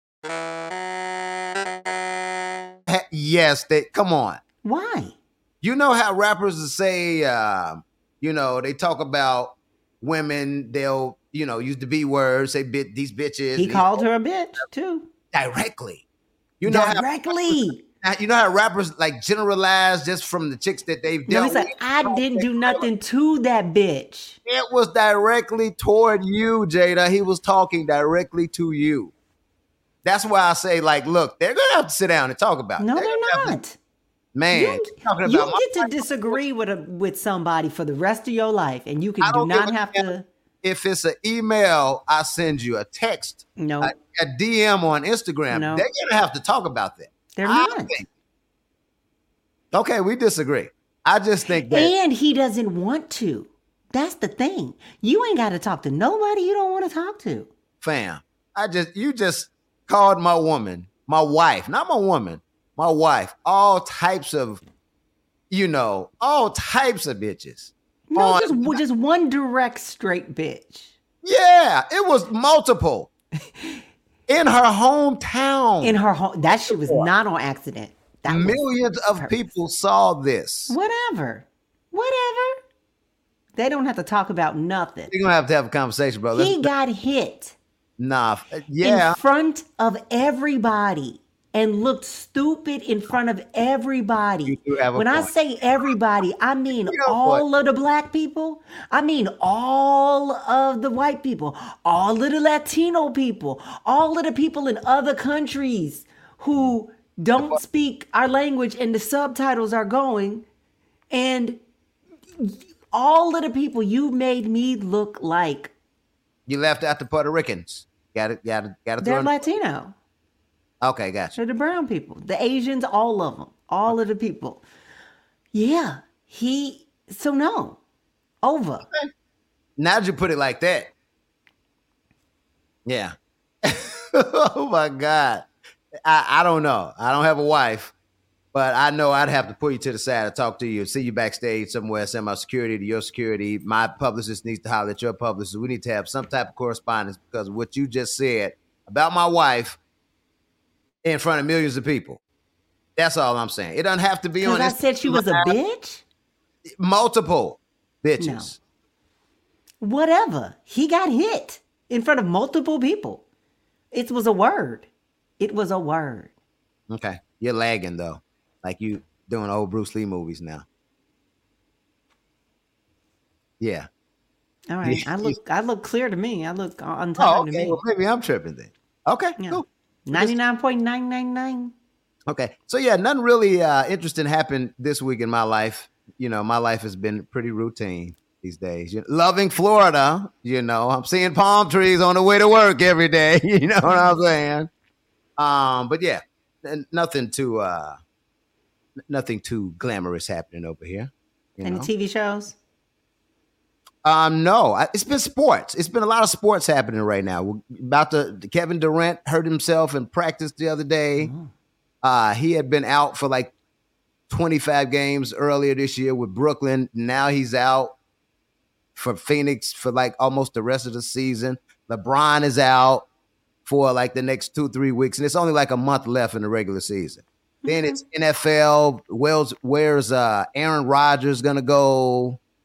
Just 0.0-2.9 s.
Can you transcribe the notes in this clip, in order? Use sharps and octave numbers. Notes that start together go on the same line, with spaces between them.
D#3
E3
F#3
G3
F#3
F#3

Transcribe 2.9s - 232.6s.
Ha- yes, they. Come on. Why? You know how rappers say, uh, you know, they talk about women. They'll, you know, use the B word, say bit these bitches. He called her a bitch too. directly. You know how Directly. You know how rappers like generalize just from the chicks that they've No, dealt he's like, with? I didn't do nothing to that bitch. It was directly toward you, Jada. He was talking directly to you. That's why I say, like, look, they're gonna have to sit down and talk about. it. No, they're gonna have to- not. man, You, you get to disagree with a, with somebody for the rest of your life, and you can do not have to. if it's an email, I send you a text, No, a, a DM on Instagram. No. They're gonna have to talk about that. They're not. think. Okay, we disagree. I just think that And he doesn't want to. That's the thing. You ain't got to talk to nobody you don't want to talk to. fam. I just you just called my woman, my wife, not my woman, my wife, all types of, you know, all types of bitches. No, On- just just one direct straight bitch yeah, it was multiple in her hometown. in her home. That shit was not on accident. That Millions of purpose. people saw this. whatever, whatever. They don't have to talk about nothing. You're gonna have to have a conversation, bro. Let's, He got hit nah, yeah. in front of everybody and looked stupid in front of everybody. When I say everybody, I mean You have a all of the black people. I mean all of the white people, all of the Latino people, all of the people in other countries who don't speak our language and the subtitles are going and all of the people you made me look like You left out the Puerto Ricans. Got it. Got it. Got to they're Latino. Okay, gotcha. They're the brown people, the Asians, all of them, all of the people. Yeah, he. So no, over. Now that you put it like that, yeah. oh my God, I, I don't know. I don't have a wife, but I know I'd have to pull you to the side and talk to you, see you backstage somewhere, send my security to your security. My publicist needs to holler at your publicist. We need to have some type of correspondence because of what you just said about my wife in front of millions of people. That's all I'm saying. It doesn't have to be on. I said she was a bitch. multiple bitches. Whatever. He got hit in front of multiple people. It was a word. It was a word. Okay, you're lagging though, like you doing old Bruce Lee movies now. Yeah. All right. I look I look clear to me. I look on Oh, time to okay. me. Well, maybe I'm tripping then. Okay, Yeah. cool. Ninety nine point nine nine nine. Okay. So yeah, nothing really uh interesting happened this week in my life. You know, my life has been pretty routine these days. You loving Florida, you know, I'm seeing palm trees on the way to work every day. You know what I'm saying? Um, but yeah, nothing too uh nothing too glamorous happening over here. You Any know? TV shows? Um, no, I, it's been sports. It's been a lot of sports happening right now. We're about to Kevin Durant hurt himself in practice the other day. Uh, he had been out for like 25 games earlier this year with Brooklyn. Now he's out for Phoenix for like almost the rest of the season. LeBron is out for like the next two, three weeks, and it's only like a month left in the regular season. Then it's NFL. Where's where's uh, Aaron Rodgers gonna go?